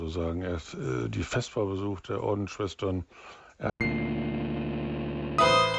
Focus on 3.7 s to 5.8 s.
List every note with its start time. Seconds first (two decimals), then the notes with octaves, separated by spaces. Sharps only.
3.81 D2 A#2 C7
5.38 A1 B4 C5 E5 D#6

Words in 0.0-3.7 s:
so sagen. Er hat äh, die Festbar besucht der Ordensschwestern, er